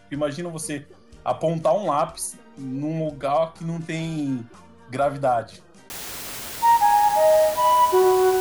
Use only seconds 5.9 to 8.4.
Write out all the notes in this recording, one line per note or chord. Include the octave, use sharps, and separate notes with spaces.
A#5
G#5
D#5
B5
F#4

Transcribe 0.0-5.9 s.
Imagina você apontar um lápis num lugar que não tem gravidade.